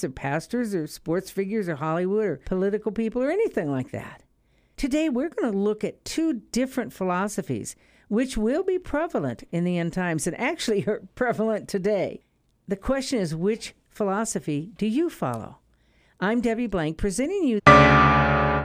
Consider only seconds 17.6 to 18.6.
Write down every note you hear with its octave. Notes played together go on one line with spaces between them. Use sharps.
D2 C#3 D5 D6 B6